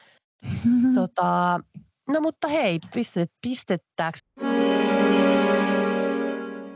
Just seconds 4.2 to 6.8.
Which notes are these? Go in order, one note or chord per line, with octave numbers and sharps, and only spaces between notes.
G3 G#3 A#3 C#4